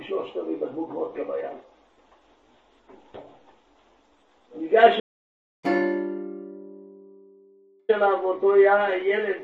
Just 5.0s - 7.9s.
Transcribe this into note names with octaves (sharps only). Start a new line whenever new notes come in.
G3 D4 F4 C#5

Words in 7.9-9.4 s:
אליו אותו ילד